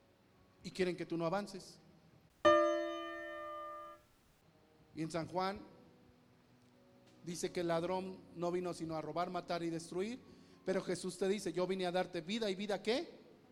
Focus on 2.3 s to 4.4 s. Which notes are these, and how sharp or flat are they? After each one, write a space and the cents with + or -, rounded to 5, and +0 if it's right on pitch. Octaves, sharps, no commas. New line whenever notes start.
E4 +30 D5 +35